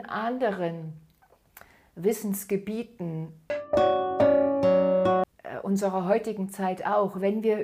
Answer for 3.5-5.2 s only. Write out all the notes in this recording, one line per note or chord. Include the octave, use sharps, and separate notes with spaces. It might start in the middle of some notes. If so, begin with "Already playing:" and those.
Already playing: D5
D5
F#4 C#5
C#4 D5
F#3
F#4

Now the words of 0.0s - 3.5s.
anderen Wissensgebieten